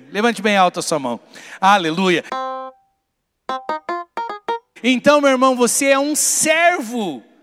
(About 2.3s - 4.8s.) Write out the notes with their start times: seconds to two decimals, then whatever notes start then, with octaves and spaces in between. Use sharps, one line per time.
2.32 C4
3.49 C4
3.69 D#4
3.89 F4
4.17 A#4
4.29 G#4
4.48 A#4